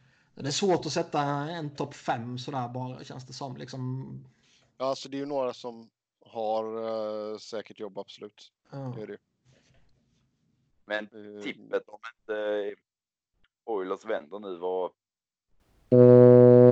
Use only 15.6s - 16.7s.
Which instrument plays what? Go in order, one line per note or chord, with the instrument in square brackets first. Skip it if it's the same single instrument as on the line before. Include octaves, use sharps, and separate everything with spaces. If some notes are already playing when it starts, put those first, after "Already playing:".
[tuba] B2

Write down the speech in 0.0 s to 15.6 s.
Det är svårt att sätta en topp fem sådär bara känns det som. Liksom, ja, alltså det är ju några som har uh, säkert jobb, absolut. ja. Det är det. Men Eh, tippet om inte Oilers vänder nu var